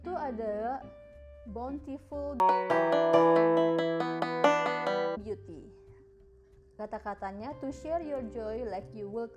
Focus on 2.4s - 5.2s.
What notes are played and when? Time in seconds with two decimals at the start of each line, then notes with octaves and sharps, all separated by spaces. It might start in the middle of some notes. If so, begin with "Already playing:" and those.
Already playing: F#3
2.49 B4
2.70 E3 G4
2.92 D4
3.13 E3 D5
3.36 A3
3.57 E4
3.79 E4
4.00 B3
4.22 B3
4.44 D4
4.66 B3
4.87 G3